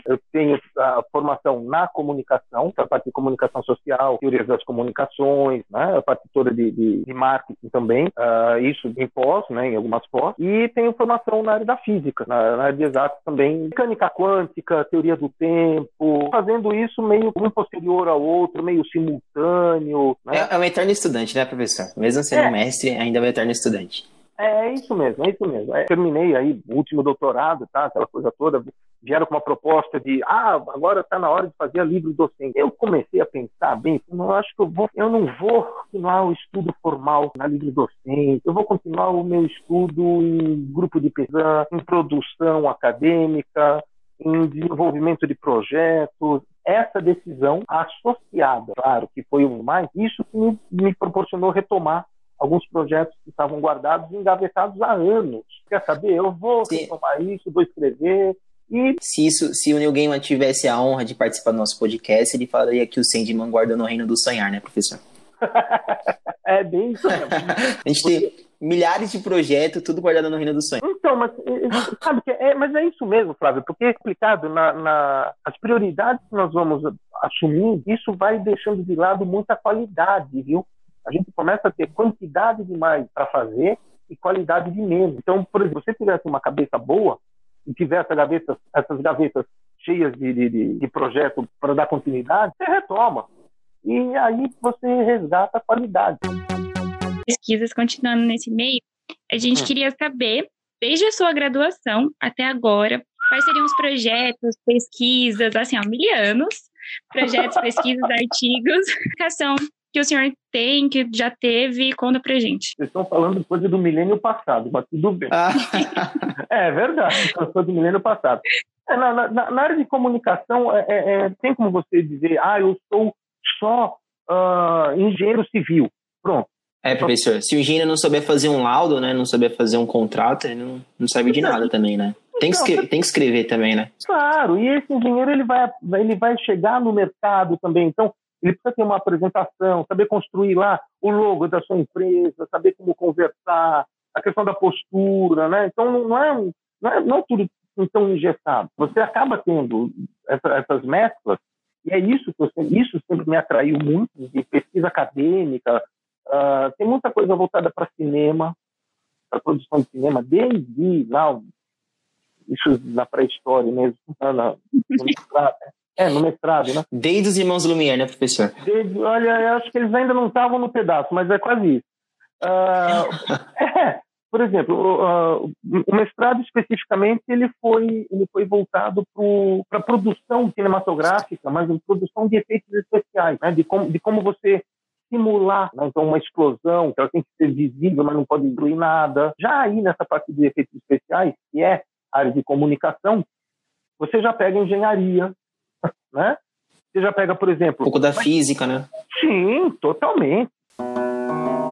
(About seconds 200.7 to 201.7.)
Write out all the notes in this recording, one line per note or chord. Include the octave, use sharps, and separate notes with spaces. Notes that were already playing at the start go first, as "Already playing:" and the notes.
B2
B2
D#3
C3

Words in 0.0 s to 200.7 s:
Eu tenho a formação na comunicação, a parte de comunicação social, teorias das comunicações, né? a parte toda de, de, de marketing também. Uh, isso em pós, né, em algumas pós. E tenho formação na área da física, na, na área de exatas também. Mecânica quântica, teoria do tempo. Fazendo isso isso meio um posterior ao outro, meio simultâneo. Né? É, é um eterno estudante, né, professor? Mesmo sendo é. mestre, ainda é um eterno estudante. É, é isso mesmo, é isso mesmo. É, terminei aí o último doutorado, tá? Aquela coisa toda. Vieram com uma proposta de, ah, agora está na hora de fazer a livre docente. Eu comecei a pensar bem, eu acho que eu vou, eu não vou continuar o estudo formal na livre docente. Eu vou continuar o meu estudo em grupo de pesquisa, em produção acadêmica, em desenvolvimento de projetos, essa decisão associada, claro, que foi o mais, isso que me, me proporcionou retomar alguns projetos que estavam guardados e engavetados há anos. Quer saber? Eu vou retomar isso, vou escrever. E... Se, isso, se o Neil Gaiman tivesse a honra de participar do nosso podcast, ele falaria que o Sandman guarda no reino do sonhar, né, professor? É bem isso mesmo. a gente tem, milhares de projetos, tudo guardado no Reino do Sonho. Então, mas eh, eh, sabe que é, mas é isso mesmo, Flávio, porque é explicado na, na, as prioridades que nós vamos assumir, isso vai deixando de lado muita qualidade, viu? A gente começa a ter quantidade demais para fazer e qualidade de menos. Então, por exemplo, se você tivesse uma cabeça boa e tivesse gavetas, essas gavetas cheias de, de, de projeto para dar continuidade, você retoma. E aí você resgata a qualidade pesquisas, continuando nesse meio, a gente hum. queria saber, desde a sua graduação até agora, quais seriam os projetos, pesquisas, assim, ó, milianos, projetos, pesquisas, artigos, educação que o senhor tem, que já teve, conta pra gente. Vocês estão falando coisa do milênio passado, mas tudo bem. Ah. é verdade, coisa do milênio passado. É, na, na, na, área de comunicação, é, é, é, tem como você dizer, ah, eu sou só uh, engenheiro civil. Pronto. É, professor, se o engenheiro não souber fazer um laudo, né, não souber fazer um contrato, ele não, não serve de nada também, né? Tem que, escrever, tem que escrever também, né? Claro, e esse engenheiro ele vai, ele vai chegar no mercado também, então ele precisa ter uma apresentação, saber construir lá o logo da sua empresa, saber como conversar, a questão da postura, né? Então não é, não é, não é tudo tão engessado. Você acaba tendo essa, essas mesclas e é isso que eu, isso sempre me atraiu muito de pesquisa acadêmica, Uh, tem muita coisa voltada para cinema, para produção de cinema, desde lá, isso na pré-história mesmo, na, no mestrado, é, no mestrado, né? Desde os Irmãos Lumière, né, professor? Desde, olha, eu acho que eles ainda não estavam no pedaço, mas é quase isso. Uh, é, por exemplo, o mestrado especificamente ele foi ele foi voltado para a produção cinematográfica, mas produção de efeitos especiais, né? de, como, de como você simular né? então uma explosão, que ela tem que ser visível, mas não pode incluir nada. Já aí nessa parte de efeitos especiais, que é área de comunicação, você já pega engenharia, né? Você já pega, por exemplo... Um pouco da física, né? Sim, totalmente,